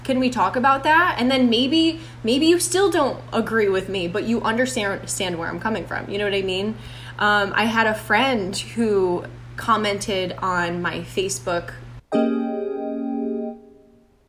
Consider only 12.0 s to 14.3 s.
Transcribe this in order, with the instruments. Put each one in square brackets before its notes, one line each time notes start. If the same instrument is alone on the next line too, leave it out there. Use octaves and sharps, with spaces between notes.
[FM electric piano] A#3 C#4 G4 G#4 D#5 G5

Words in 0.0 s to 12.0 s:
Can we talk about that? And then maybe maybe you still don't agree with me but you understand where i'm coming from. You know what i mean? Um, i had a friend who commented on my facebook